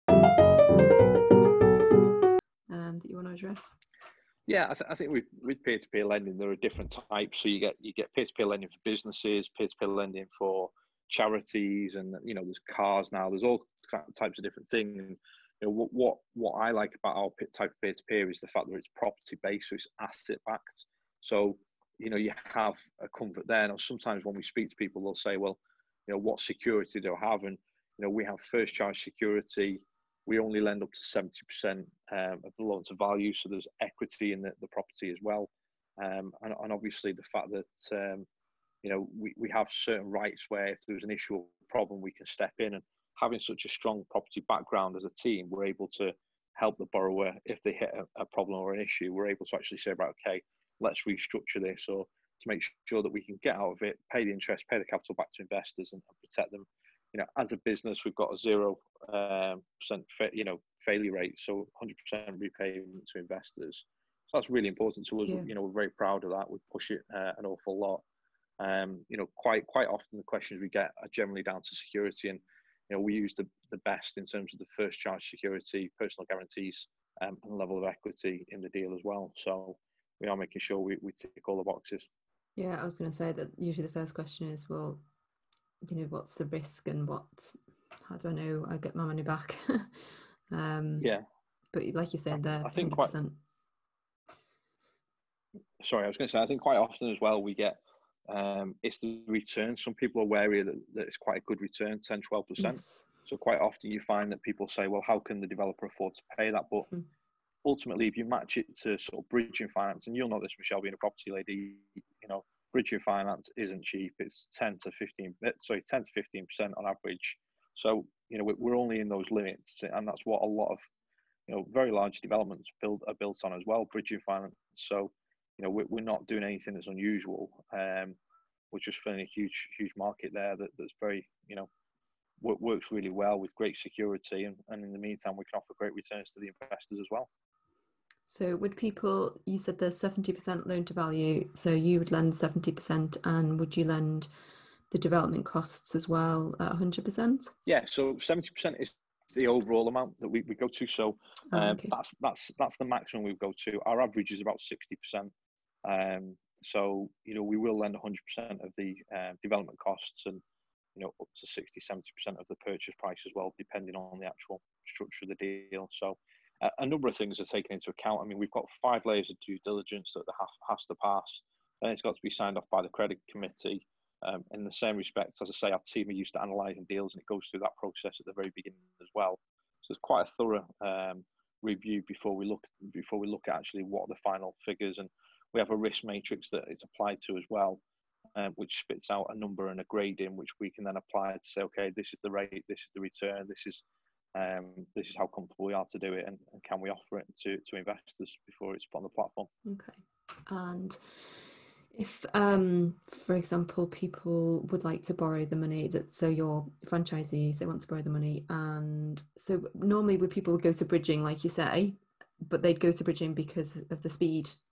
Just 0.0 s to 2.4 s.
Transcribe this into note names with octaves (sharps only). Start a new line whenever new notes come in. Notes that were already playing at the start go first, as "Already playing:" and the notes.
F2 D3 G3 E5
F5
F#1 D#5
D5
F2 D3 G3
C5
A#4
B1 B4
A#4
B2 G3 A#4
G#4
B1 A4
A4
B2 G3 G#4
F#4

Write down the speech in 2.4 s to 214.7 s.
um, that you want to address? Yeah, I, th- I, think with, with peer-to-peer lending, there are different types. So you get you get peer-to-peer lending for businesses, peer-to-peer lending for charities, and you know, there's cars now. There's all types of different things you know, what, what, what I like about our type of peer-to-peer is the fact that it's property-based, so it's asset-backed. So, you know, you have a comfort there. Now, sometimes when we speak to people, they'll say, well, you know, what security do I have? And, you know, we have first charge security. We only lend up to 70% um, of the loan to value. So there's equity in the, the property as well. Um, and, and, obviously the fact that, um, you know, we, we have certain rights where if there's an issue or problem, we can step in. And having such a strong property background as a team, we're able to help the borrower if they hit a, a problem or an issue. We're able to actually say, right, okay, let's restructure this or to make sure that we can get out of it, pay the interest, pay the capital back to investors, and, and protect them. You know, as a business, we've got a zero um, percent, fa- you know, failure rate, so 100% repayment to investors. So that's really important to us. Yeah. You know, we're very proud of that. We push it uh, an awful lot. Um, you know, quite quite often the questions we get are generally down to security, and you know, we use the, the best in terms of the first charge security, personal guarantees, um, and level of equity in the deal as well. So we are making sure we, we tick all the boxes. Yeah, I was going to say that usually the first question is, well, you know, what's the risk and what, how do I know I get my money back? um, yeah. But like you said, there, I think 100%. quite. Sorry, I was going to say, I think quite often as well we get um, it's the return. Some people are wary that, that it's quite a good return, 10, 12%. Yes. So quite often you find that people say, well, how can the developer afford to pay that? But mm. ultimately, if you match it to sort of bridging finance, and you'll know this, Michelle, being a property lady, you know, bridging finance isn't cheap. It's 10 to 15, eh, sorry, 10 to 15% on average. So, you know, we're only in those limits. And that's what a lot of, you know, very large developments build are built on as well, bridging finance. So, you know, we're, we're not doing anything that's unusual. Um, we're just filling a huge, huge market there that, that's very, you know, works really well with great security. And, and in the meantime, we can offer great returns to the investors as well. So, would people, you said there's 70% loan to value, so you would lend 70%, and would you lend the development costs as well at 100%? Yeah, so 70% is the overall amount that we, we go to. So oh, um, okay. that's that's that's the maximum we go to. Our average is about sixty percent. Um, so, you know, we will lend 100% of the uh, development costs and, you know, up to 60, 70% of the purchase price as well, depending on the actual structure of the deal. So, uh, a number of things are taken into account. I mean, we've got five layers of due diligence that has, has to pass. and it's got to be signed off by the credit committee. Um, in the same respect, as I say, our team are used to analysing deals, and it goes through that process at the very beginning as well. So it's quite a thorough um, review before we look before we look at actually what are the final figures and we have a risk matrix that it's applied to as well, um, which spits out a number and a grading, which we can then apply to say, okay, this is the rate, this is the return, this is um, this is how comfortable we are to do it, and, and can we offer it to, to investors before it's put on the platform? Okay, and if um, for example people would like to borrow the money that so your franchisees they want to borrow the money and so normally would people go to bridging like you say but they'd go to bridging because of the speed